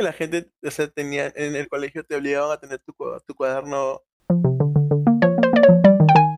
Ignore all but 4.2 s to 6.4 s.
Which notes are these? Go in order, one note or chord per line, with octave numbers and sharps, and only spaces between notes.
F3
C3
D3
D3
D3
A#3
F3 C#5
A#3
C5
A#3 D5
C#5
F3
G3 D5
D#3
G5
D#3 G#5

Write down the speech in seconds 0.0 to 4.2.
la gente, o sea, tenía, en el colegio te obligaban a tener tu, cua- tu cuaderno